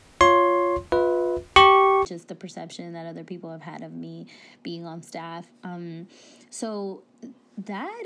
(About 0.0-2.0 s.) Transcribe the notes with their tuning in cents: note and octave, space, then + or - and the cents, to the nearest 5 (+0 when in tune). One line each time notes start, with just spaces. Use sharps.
F4 +0 C#5 +5 C6 +10
F4 +20 B4 +0 E5 -35
G4 -15 C#6 -10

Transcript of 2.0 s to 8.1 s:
just the perception that other people have had of me being on staff. Um, so that